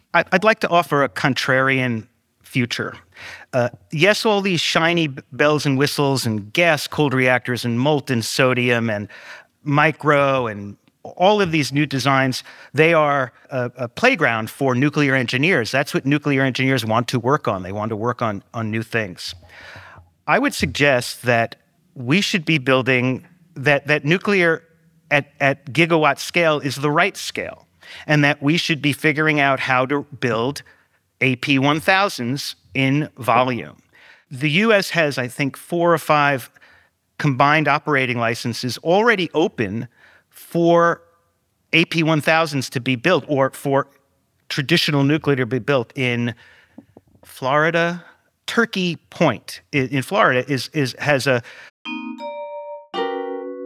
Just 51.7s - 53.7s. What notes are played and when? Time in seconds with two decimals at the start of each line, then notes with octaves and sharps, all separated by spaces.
51.85 A#3 C4 D#4
52.18 D5 A#5
52.94 C#4 F#4 G4 A#4 B4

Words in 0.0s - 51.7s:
I'd like to offer a contrarian future. Uh, yes, all these shiny bells and whistles and gas cooled reactors and molten sodium and micro and all of these new designs, they are a, a, playground for nuclear engineers. That's what nuclear engineers want to work on. They want to work on, on new things. I would suggest that we should be building that, that nuclear at, at gigawatt scale is the right scale, and that we should be figuring out how to build AP1000s in volume. The US has, I think, four or five combined operating licenses already open for AP1000s to be built or for traditional nuclear to be built in Florida. Turkey Point in Florida is, is, has a